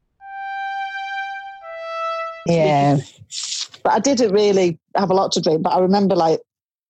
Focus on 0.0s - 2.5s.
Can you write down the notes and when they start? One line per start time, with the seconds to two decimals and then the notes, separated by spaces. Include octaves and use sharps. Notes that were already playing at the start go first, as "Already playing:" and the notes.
0.23 G5
1.64 E5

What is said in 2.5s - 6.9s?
Yeah. But I didn't really have a lot to drink. But I remember like